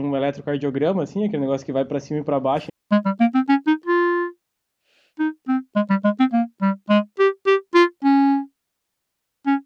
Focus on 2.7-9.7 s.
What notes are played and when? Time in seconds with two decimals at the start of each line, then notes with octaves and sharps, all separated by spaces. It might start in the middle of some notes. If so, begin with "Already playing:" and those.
2.92 G#3
3.05 G3
3.20 A#3
3.35 C4
3.49 C#4
3.67 D#4
3.86 F4
5.19 D#4
5.48 C4
5.76 G#3
5.90 G3
6.04 G#3
6.20 C4
6.33 A#3
6.62 G3
6.90 G#3
7.19 G4
7.47 G4
7.75 F4
8.04 C#4
9.46 C#4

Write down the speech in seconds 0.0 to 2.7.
um eletrocardiograma, assim, aquele negócio que vai para cima e para baixo